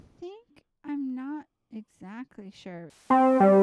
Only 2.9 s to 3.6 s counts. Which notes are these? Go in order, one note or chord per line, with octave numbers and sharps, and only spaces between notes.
C4
G3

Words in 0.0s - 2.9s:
think I'm not exactly sure.